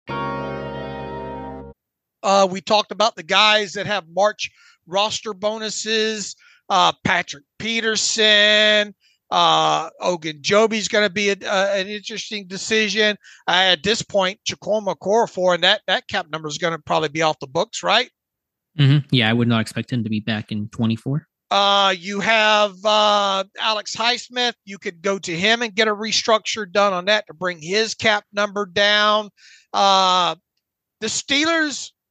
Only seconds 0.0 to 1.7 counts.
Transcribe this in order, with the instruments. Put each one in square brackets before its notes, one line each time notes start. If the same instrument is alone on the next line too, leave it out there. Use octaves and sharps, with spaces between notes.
[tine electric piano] C#2 A#4 [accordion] C3 C4 [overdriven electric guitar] D#4 [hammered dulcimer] C#5